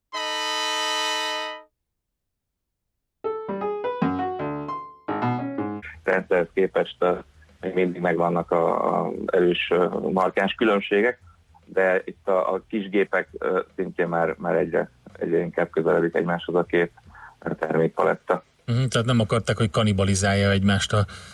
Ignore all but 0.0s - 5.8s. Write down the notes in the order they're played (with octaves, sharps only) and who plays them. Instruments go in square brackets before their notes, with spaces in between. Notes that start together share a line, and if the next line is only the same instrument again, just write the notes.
[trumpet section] D#4 A4 D#5 B5
[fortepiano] A4
G3
G#4
B4
F#2
F#4
D2
C6
G#1
B2
C#4
G#2